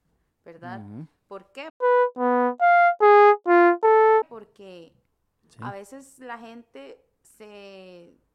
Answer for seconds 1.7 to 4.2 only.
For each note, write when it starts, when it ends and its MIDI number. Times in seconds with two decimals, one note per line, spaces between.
1.82 2.04 71
2.19 2.49 59
2.61 2.89 77
3.02 3.31 68
3.48 3.73 65
3.84 4.20 69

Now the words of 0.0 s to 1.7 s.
¿verdad? ¿Por qué?